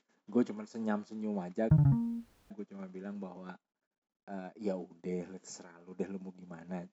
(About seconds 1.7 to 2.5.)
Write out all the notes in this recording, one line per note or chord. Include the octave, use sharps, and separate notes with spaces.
D#3
D3
C#3
A#3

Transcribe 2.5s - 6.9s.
Gue cuma bilang bahwa e, ya udah terserah lu deh lu mau gimana.